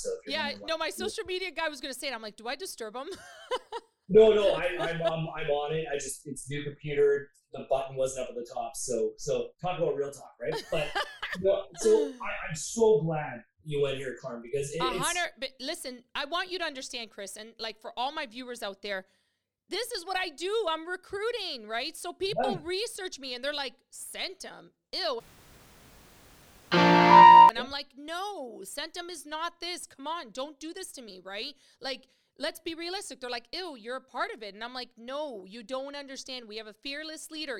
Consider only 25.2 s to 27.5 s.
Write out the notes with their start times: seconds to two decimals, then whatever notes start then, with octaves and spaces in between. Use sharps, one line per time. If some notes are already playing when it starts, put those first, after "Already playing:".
26.74 F3 A#3 D4
27.10 A#5 B5